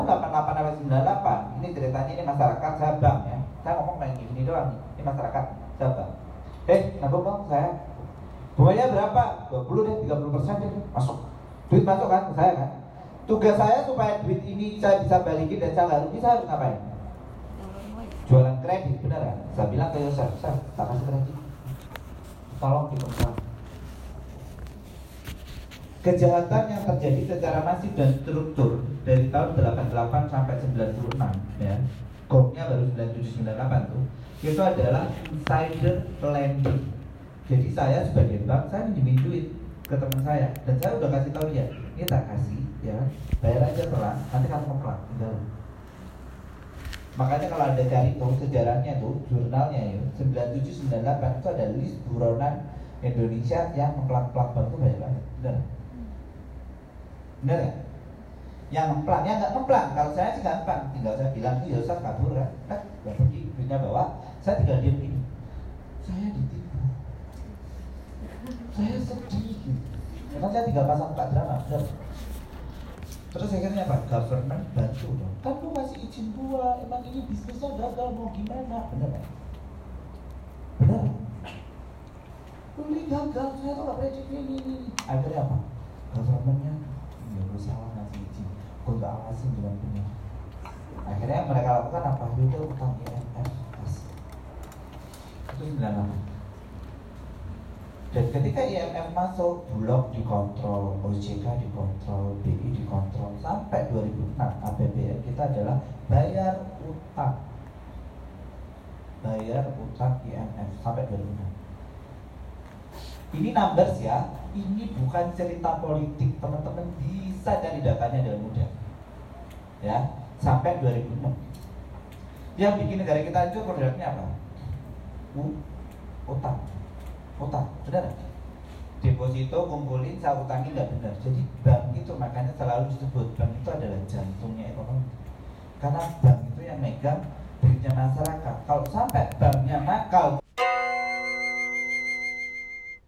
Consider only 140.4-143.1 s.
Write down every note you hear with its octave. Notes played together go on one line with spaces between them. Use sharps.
B3 F#4 C5 C7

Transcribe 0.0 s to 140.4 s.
88 sampai 98, ini ceritanya ini masyarakat saya bank ya. Saya ngomong main gini doang nih. Ini masyarakat saya bank. Eh, nabung dong saya. Bunganya berapa? 20 deh, 30 persen deh. Masuk. Duit masuk kan ke saya kan? Tugas saya supaya duit ini saya bisa balikin dan saya nggak saya harus ngapain? Jualan kredit, benar kan? Saya bilang ke Yosef, saya tak kasih kredit. Tolong dipegang Kejahatan yang terjadi secara masif dan struktur dari tahun 88 sampai 96 ya. Gongnya baru 97 98 tuh. Itu adalah insider lending. Jadi saya sebagai bank saya minjemin duit ke teman saya dan saya udah kasih tahu ya, ini tak kasih ya, bayar aja pelan, nanti kamu pelan tinggal. Makanya kalau ada cari tuh sejarahnya tuh jurnalnya ya 97 98 itu ada list buronan Indonesia yang mempelak-pelak bank tuh banyak banget. Benar. Benar ya? Yang ngemplang, yang nggak ngemplang. Kalau saya sih gampang, tinggal saya bilang itu ya Ustaz kabur kan, kan nggak pergi, duitnya bawa, saya tinggal diam ini. Saya ditipu, saya sedih. Gitu. Karena saya tinggal pasang muka drama, benar. Terus akhirnya apa? Government bantu dong. Kan lu masih izin gua, emang ini bisnisnya gagal mau gimana? Benar kan? Benar. Beli gagal, saya tuh nggak predik ini, ini. Akhirnya apa? Governmentnya ya gue salah ngasih izin gue gak awasin dengan benar akhirnya mereka lakukan apa itu utang IMF itu 98 dan ketika IMF masuk Bulog dikontrol, OJK dikontrol, BI dikontrol sampai 2006 APBN kita adalah bayar utang bayar utang IMF sampai 2006 ini numbers ya, ini bukan cerita politik, teman-teman bisa cari datanya dengan mudah. Ya, sampai 2006. Yang bikin negara kita hancur produknya apa? Utang, utang, benar? Deposito kumpulin, saya utangin nggak benar. Jadi bank itu makanya selalu disebut bank itu adalah jantungnya ekonomi. Karena bank itu yang megang duitnya masyarakat. Kalau sampai banknya nakal